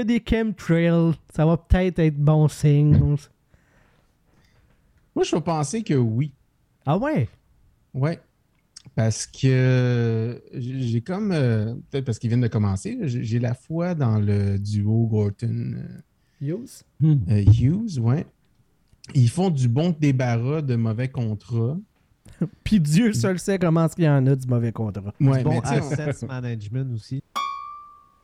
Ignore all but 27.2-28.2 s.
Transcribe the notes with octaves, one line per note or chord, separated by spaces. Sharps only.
C#6 D6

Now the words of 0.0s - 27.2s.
y a des chemtrails, ça va peut-être être bon signe. Moi, je vais penser que oui. Ah ouais? Ouais. Parce que j'ai comme. euh, Peut-être parce qu'ils viennent de commencer, j'ai la foi dans le duo Gorton. euh, Use? Euh, Hughes, ouais. Ils font du bon débarras de mauvais contrats. Puis Dieu seul sait comment il y en a du mauvais contrat. Ouais, bon mais tu sais, on- assets management aussi.